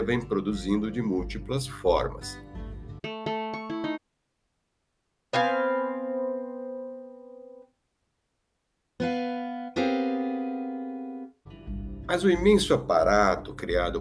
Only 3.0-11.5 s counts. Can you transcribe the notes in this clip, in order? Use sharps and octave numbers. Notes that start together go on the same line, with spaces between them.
A3
A3
C#6
E4
D#4
B3 C4 F5 G#5
B3 B4 F5
B3 C4 G4 G#4 A#4 F5